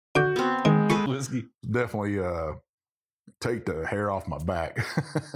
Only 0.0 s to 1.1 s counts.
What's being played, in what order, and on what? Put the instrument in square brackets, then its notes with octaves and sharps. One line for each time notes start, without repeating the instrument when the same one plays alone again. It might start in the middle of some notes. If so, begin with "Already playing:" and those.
[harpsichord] D3 D6 [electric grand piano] F#4 G6
[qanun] B3 C4
[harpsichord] D#3 [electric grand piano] G#3
[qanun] G#4 A4 B4 [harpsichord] C#6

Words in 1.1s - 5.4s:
whiskey. Definitely uh, take the hair off my back.